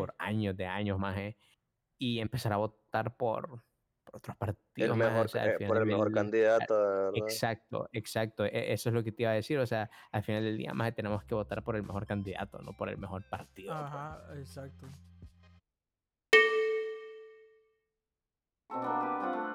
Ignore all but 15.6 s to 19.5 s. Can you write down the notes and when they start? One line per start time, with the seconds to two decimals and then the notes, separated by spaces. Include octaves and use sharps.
16.33 A4 D6 A#6 C#7 G7
18.70 B2 C4 A4 C#6
18.82 A#3 B3 D4
19.01 G4 B4
19.20 G3 C4 F4 F#5
19.33 A3